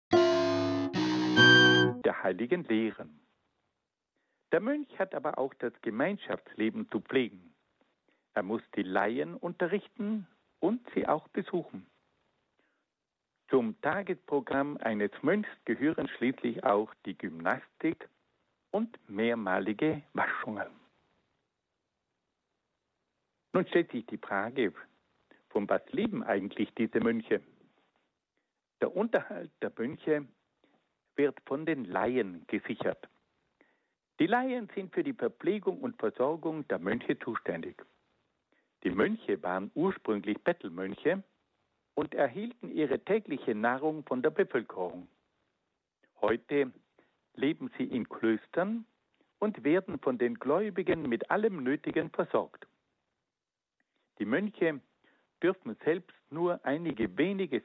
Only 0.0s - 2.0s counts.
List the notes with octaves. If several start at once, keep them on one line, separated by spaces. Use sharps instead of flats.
C#4 F4 E5
F#3 D#4
B2 G6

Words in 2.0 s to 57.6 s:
der heiligen Lehren. Der Mönch hat aber auch das Gemeinschaftsleben zu pflegen. Er muss die Laien unterrichten und sie auch besuchen. Zum Tagesprogramm eines Mönchs gehören schließlich auch die Gymnastik, und mehrmalige Waschungen. Nun stellt sich die Frage, von was leben eigentlich diese Mönche? Der Unterhalt der Mönche wird von den Laien gesichert. Die Laien sind für die Verpflegung und Versorgung der Mönche zuständig. Die Mönche waren ursprünglich Bettelmönche und erhielten ihre tägliche Nahrung von der Bevölkerung. Heute leben sie in Klöstern und werden von den Gläubigen mit allem Nötigen versorgt. Die Mönche dürfen selbst nur einige wenige